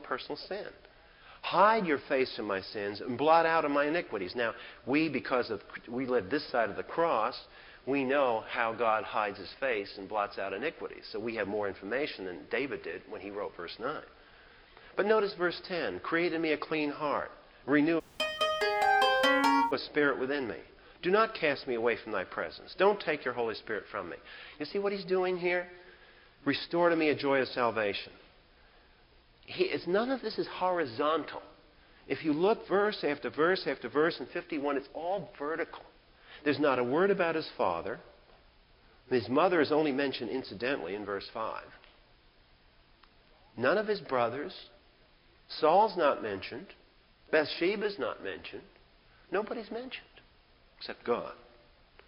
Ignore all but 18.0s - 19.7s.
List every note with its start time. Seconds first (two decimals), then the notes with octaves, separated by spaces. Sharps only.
18.20 D#5
18.41 D#5
18.61 G#4
18.82 G5
19.02 C5
19.23 C#4
19.44 A#4